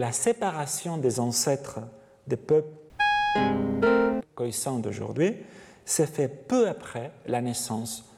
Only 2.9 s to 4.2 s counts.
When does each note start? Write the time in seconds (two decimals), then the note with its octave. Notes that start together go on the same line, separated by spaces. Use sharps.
3.00 G#5
3.35 G2 C3 G#3
3.82 A3 C4 A#4